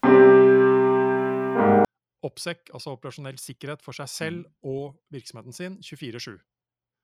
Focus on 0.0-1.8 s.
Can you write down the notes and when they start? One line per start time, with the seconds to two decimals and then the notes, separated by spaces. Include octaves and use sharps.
0.03 C3 G3 C4 G4
1.55 G#2 G3 A#3